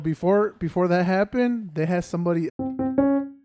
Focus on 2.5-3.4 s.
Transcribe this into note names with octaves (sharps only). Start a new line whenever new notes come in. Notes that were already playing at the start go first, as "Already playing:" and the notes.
C4
C4
C#4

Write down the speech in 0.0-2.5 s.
before before that happened, they had somebody